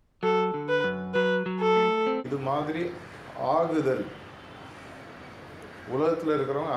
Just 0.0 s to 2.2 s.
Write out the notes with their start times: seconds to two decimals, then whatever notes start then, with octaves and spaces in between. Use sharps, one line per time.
0.23 F#3 A4
0.54 D3
0.69 B4
0.84 F#2
1.14 F#3 B4
1.46 F#3
1.60 A4
1.76 A3
2.07 C4